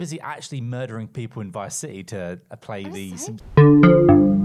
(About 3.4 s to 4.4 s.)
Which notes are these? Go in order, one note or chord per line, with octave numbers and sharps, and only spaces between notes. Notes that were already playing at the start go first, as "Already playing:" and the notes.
D3
F3
G2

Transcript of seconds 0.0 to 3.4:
busy actually murdering people in Vice City to uh, play I was the saying, Simpsons.